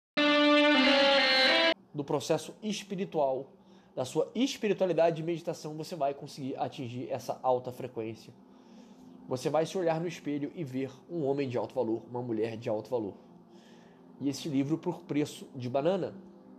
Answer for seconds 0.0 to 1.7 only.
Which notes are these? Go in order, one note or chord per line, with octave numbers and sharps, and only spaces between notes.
D4
C4
C#4
C4
D#4
E4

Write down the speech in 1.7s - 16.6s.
do processo espiritual, da sua espiritualidade e meditação, você vai conseguir atingir essa alta frequência. Você vai se olhar no espelho e ver um homem de alto valor, uma mulher de alto valor. E esse livro por preço de banana.